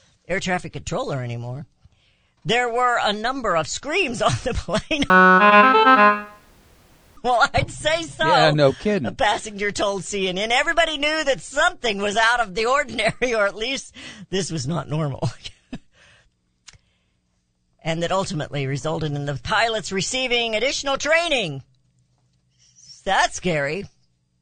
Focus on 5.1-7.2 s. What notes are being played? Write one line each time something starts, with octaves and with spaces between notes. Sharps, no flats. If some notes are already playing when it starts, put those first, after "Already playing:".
Already playing: F#3
G#3
G#3
C4
A4
C4
G#3